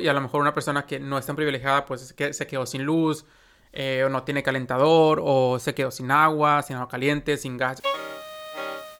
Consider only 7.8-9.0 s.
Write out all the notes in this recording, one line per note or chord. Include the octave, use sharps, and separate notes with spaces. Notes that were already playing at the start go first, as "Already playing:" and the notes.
C#5
D#3 G3 C#4 D#5
D#3 G3 C#4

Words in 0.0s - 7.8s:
Y a lo mejor una persona que no es tan privilegiada, pues que se quedó sin luz, eh, o no tiene calentador, o se quedó sin agua, sin agua caliente, sin gas,